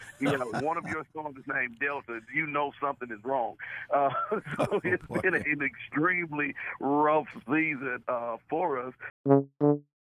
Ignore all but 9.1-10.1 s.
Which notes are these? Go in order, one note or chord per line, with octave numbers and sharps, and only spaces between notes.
C#3
D3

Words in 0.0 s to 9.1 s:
you know, one of your storms is named Delta, you know something is wrong. Uh, so it's been an extremely rough season uh, for us,